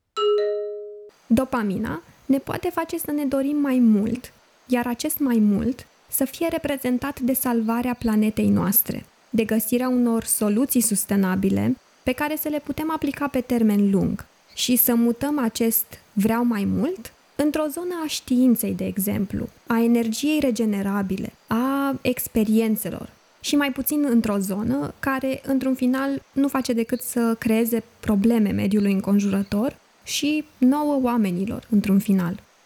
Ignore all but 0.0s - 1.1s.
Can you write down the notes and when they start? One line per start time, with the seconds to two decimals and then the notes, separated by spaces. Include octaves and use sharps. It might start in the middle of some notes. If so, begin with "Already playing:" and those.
0.17 G#4 E6
0.38 D#5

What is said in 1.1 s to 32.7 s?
Dopamina ne poate face să ne dorim mai mult, iar acest mai mult să fie reprezentat de salvarea planetei noastre, de găsirea unor soluții sustenabile pe care să le putem aplica pe termen lung și să mutăm acest vreau mai mult într-o zonă a științei, de exemplu, a energiei regenerabile, a experiențelor, și mai puțin într-o zonă care, într-un final, nu face decât să creeze probleme mediului înconjurător și nouă oamenilor, într-un final.